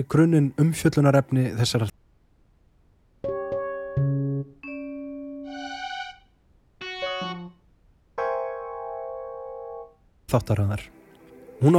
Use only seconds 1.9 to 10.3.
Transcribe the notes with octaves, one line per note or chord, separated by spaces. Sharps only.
G4 C#5
C#5
C#3
C#4 D5
F#5 G5 F#6
F#4
C#5 D#6
F3
A#4 C5 E5 G5 G#5 C#6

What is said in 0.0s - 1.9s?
í grunninn umfjöllunarefni þessara